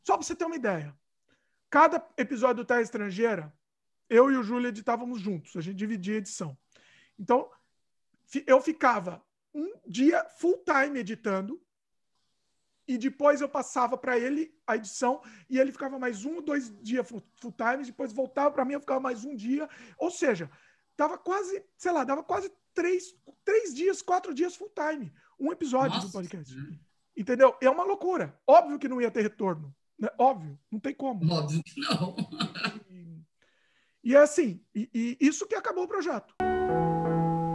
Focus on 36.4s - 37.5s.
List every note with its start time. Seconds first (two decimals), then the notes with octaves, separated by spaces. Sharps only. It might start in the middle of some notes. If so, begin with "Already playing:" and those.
Already playing: D2 F#4 F#5
36.69 E3
37.05 E3